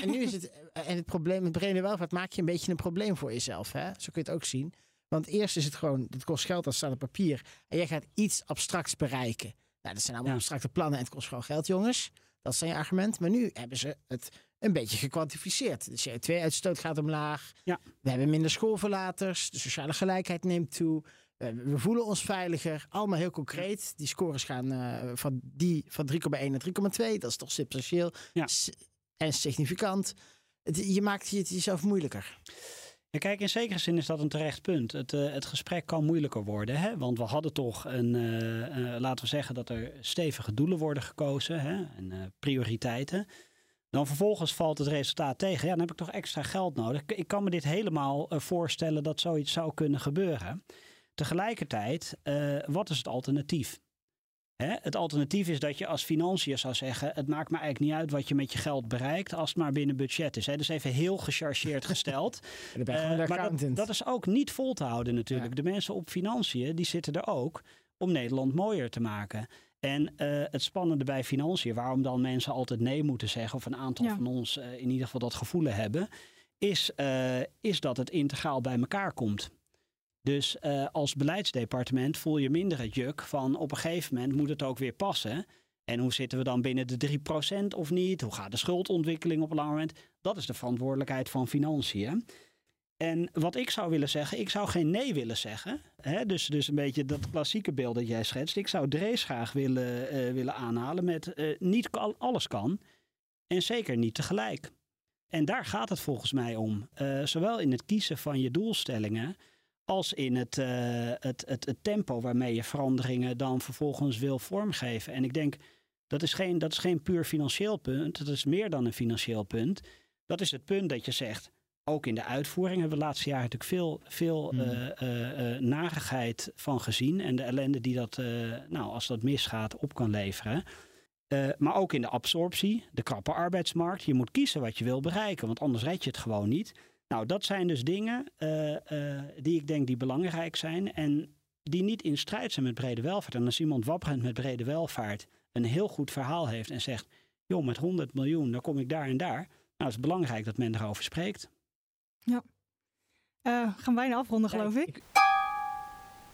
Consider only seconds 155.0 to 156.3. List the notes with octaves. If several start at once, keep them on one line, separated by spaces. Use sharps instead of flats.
G5 G#5 D6 D#6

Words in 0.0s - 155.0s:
en nu is het en het probleem met brede welvaart maak je een beetje een probleem voor jezelf, hè? Zo kun je het ook zien. Want eerst is het gewoon, het kost geld, dat staat op papier. En jij gaat iets abstracts bereiken. Nou, dat zijn allemaal Ja. abstracte plannen en het kost gewoon geld, jongens. Dat is zijn argument. Maar nu hebben ze het een beetje gekwantificeerd. De CO2-uitstoot gaat omlaag. Ja. We hebben minder schoolverlaters. De sociale gelijkheid neemt toe. We, voelen ons veiliger. Allemaal heel concreet. Die scores gaan eh, van, die, van 3,1 naar 3,2. Dat is toch substantieel. Ja. En significant. Het- je maakt het jezelf moeilijker. Kijk, in zekere zin is dat een terecht punt. Het, eh, het gesprek kan moeilijker worden. Hè? Want we hadden toch een, eh, eh, laten we zeggen dat er stevige doelen worden gekozen hè? en prioriteiten. Dan vervolgens valt het resultaat tegen. Ja, dan heb ik toch extra geld nodig. Ik- Ik kan me dit helemaal voorstellen dat zoiets zou kunnen gebeuren. Tegelijkertijd, wat is het alternatief? Hè? Het alternatief is dat je als financiën zou zeggen: Het maakt me eigenlijk niet uit wat je met je geld bereikt, als het maar binnen budget is. Hè? Dus even heel gechargeerd gesteld. En ben je Eh, maar dat, dat is ook niet vol te houden natuurlijk. De mensen op financiën, die zitten er ook om Nederland mooier te maken. En eh, het spannende bij financiën, waarom dan mensen altijd nee moeten zeggen, of een aantal Ja. van ons eh, in ieder geval dat gevoel hebben, is, eh, is dat het integraal bij elkaar komt. Dus eh, als beleidsdepartement voel je minder het juk van op een gegeven moment moet het ook weer passen. En hoe zitten we dan binnen de 3% of niet? Hoe gaat de schuldontwikkeling op een lang moment? Dat is de verantwoordelijkheid van financiën. En wat ik zou willen zeggen, ik zou geen nee willen zeggen. Hè? Dus, dus een beetje dat klassieke beeld dat jij schetst. Ik zou Drees graag willen, eh, willen aanhalen met eh, niet al- alles kan en zeker niet tegelijk. En daar gaat het volgens mij om. Zowel in het kiezen van je doelstellingen als in het, eh, het, het, het tempo waarmee je veranderingen dan vervolgens wil vormgeven. En ik denk, dat is, geen, dat is geen puur financieel punt. Dat is meer dan een financieel punt. Dat is het punt dat je zegt, ook in de uitvoering hebben we de laatste jaren natuurlijk veel, veel narigheid van gezien. En de ellende die dat, nou, als dat misgaat, op kan leveren. Maar ook in de absorptie, de krappe arbeidsmarkt. Je moet kiezen wat je wil bereiken, want anders red je het gewoon niet. Nou, dat zijn dus dingen eh, eh, die ik denk die belangrijk zijn. En die niet in strijd zijn met brede welvaart. En als iemand wapperend met brede welvaart een heel goed verhaal heeft en zegt: joh, met 100 miljoen, dan kom ik daar en daar. Nou, het is belangrijk dat men erover spreekt. Eh, gaan wij nou afronden, geloof ik.